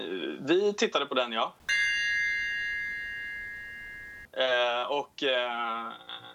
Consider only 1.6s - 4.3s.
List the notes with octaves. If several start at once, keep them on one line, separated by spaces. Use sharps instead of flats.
G6 G#6 A#6 C7 F7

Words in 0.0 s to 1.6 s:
vi tittade på den, ja.